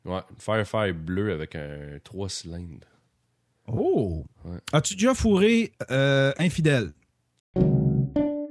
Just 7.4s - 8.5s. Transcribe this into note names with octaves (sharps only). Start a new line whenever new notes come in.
C#2 C3 D#3 F#3
D4